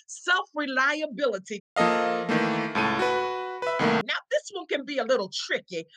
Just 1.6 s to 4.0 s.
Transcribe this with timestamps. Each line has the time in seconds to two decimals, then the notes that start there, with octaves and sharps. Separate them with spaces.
1.76 F3 A#3 A4 D#5 F5
2.29 D#3 E3 A3 A#3
2.75 C#2 A2 A4 D#7
2.99 F#4 B4
3.62 B4 E5
3.79 C2 D#3 A3 A#3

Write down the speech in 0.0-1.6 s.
Self reliability.